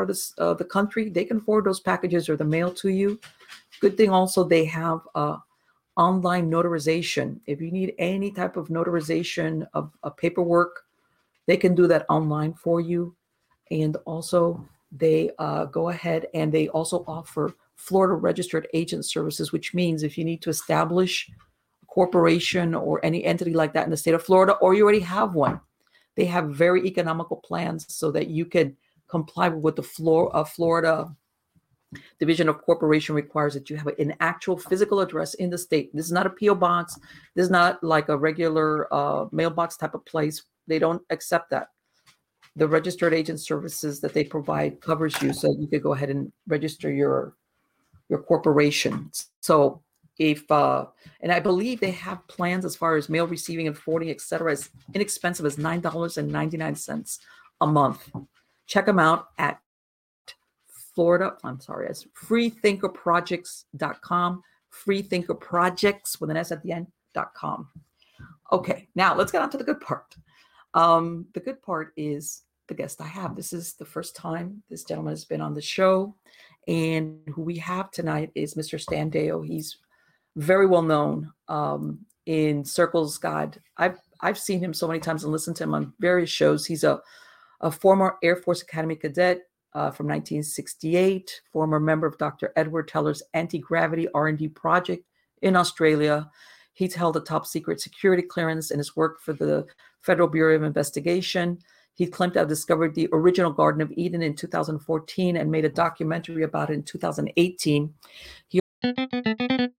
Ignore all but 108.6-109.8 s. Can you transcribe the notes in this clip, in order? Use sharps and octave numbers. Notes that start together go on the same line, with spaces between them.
B3
C4
B3
A3
B3
C4
B3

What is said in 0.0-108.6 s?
of this, uh, the country, they can forward those packages or the mail to you. Good thing also they have uh, online notarization. If you need any type of notarization of, of paperwork, they can do that online for you. And also, they uh, go ahead and they also offer Florida registered agent services, which means if you need to establish a corporation or any entity like that in the state of Florida, or you already have one, they have very economical plans so that you can comply with what the Flor- uh, Florida Division of Corporation requires that you have an actual physical address in the state. This is not a PO box. This is not like a regular uh, mailbox type of place they don't accept that. The registered agent services that they provide covers you, so you could go ahead and register your your corporation. So if uh, and I believe they have plans as far as mail receiving and forwarding, etc., as inexpensive as nine dollars and ninety nine cents a month. Check them out at Florida. I'm sorry, it's freethinkerprojects.com. Freethinkerprojects with an S at the end. dot com. Okay, now let's get on to the good part. Um, the good part is the guest I have. This is the first time this gentleman has been on the show. And who we have tonight is Mr. Stan. He's very well known um, in circles. God, I've I've seen him so many times and listened to him on various shows. He's a, a former Air Force Academy cadet uh, from 1968, former member of Dr. Edward Teller's anti-gravity R&D project in Australia. He's held a top secret security clearance in his work for the Federal Bureau of Investigation. He claimed to have discovered the original Garden of Eden in 2014 and made a documentary about it in 2018. He